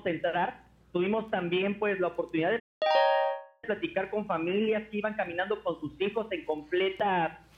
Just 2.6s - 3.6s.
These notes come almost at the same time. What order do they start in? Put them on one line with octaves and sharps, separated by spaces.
D#5 G5 A#5 C#5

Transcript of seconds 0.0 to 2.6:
entrar. Tuvimos también pues la oportunidad de